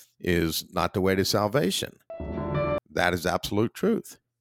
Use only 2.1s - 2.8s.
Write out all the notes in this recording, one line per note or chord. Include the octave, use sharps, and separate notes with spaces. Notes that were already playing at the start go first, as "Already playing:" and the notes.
Already playing: E5
E1
D3
D3 D5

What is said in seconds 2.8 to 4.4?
That is absolute truth.